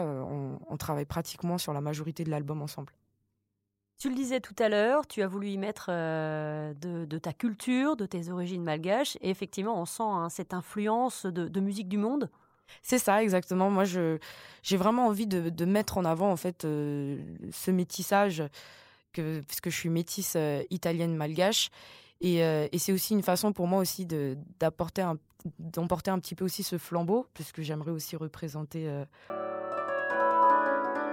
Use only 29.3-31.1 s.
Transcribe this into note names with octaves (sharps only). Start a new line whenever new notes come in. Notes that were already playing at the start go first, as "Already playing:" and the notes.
Already playing: A2 F#3 A3 D5 E5
E5
D5
C#5
C#5
A2 E3 A3 B4
A4
B4
G#4
D4
C#4
F#4
D4